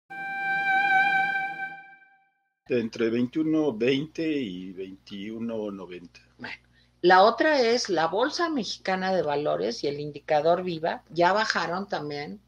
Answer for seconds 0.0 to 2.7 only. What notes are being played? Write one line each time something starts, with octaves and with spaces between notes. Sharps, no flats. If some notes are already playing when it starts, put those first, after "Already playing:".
G5